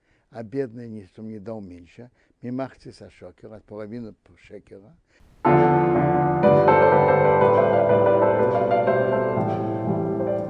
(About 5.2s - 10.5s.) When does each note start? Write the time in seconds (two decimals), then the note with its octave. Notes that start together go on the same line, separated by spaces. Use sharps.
5.45 E2 D3 F3 F4 A4
5.94 E2 D3 F3
6.43 G2 D3 G3 B4 D5
6.68 A4 C5
6.82 C5
6.91 G2 D3 G3 G4 B4
7.08 A4 C5
7.24 B4 D5
7.40 A2 G3 B4 D5
7.57 C5 E5
7.73 D5 F5
7.89 A2 G3 B4 D5
8.06 B4 D5
8.22 A4 C5
8.38 B2 G3 B4 D5
8.55 D5 F5
8.71 D5 F5
8.87 B2 G3 C5 E5
9.12 A4 C5
9.36 A2 E3 G3
9.85 A2 E3 G3
10.20 C5
10.27 D5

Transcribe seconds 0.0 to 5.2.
а бедный, не что мне дал меньше. Мимахти со шокера, половину шекера.